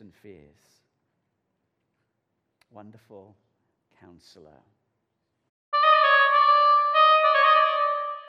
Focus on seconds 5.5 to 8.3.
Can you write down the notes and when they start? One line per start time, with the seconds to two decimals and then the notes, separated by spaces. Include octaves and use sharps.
5.73 D5
5.84 D#5
5.94 D5
6.03 C#5
6.33 D5
6.95 D#5
7.24 D5
7.34 C#5
7.44 D#5
7.55 D5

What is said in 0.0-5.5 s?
and fears. Wonderful counselor.